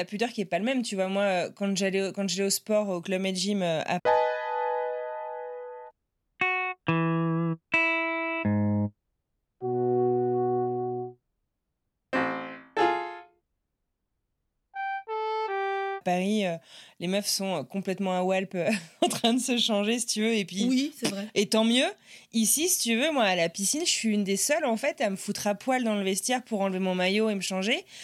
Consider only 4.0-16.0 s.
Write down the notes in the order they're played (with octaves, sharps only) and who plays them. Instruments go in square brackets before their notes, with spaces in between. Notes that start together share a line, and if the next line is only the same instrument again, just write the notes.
[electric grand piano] B4 D#5 G#5 A5
[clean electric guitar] F#4
E3
E4
G#2
[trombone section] B2 F#4
[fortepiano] A1 C4
F4 G#4 A4
[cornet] G5
A4
G4